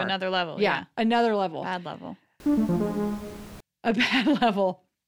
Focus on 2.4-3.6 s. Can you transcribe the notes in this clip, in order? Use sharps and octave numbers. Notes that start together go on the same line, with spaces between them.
D4
A3
F3
G#3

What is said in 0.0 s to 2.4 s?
another level. yeah, Yeah. another level, Bad level.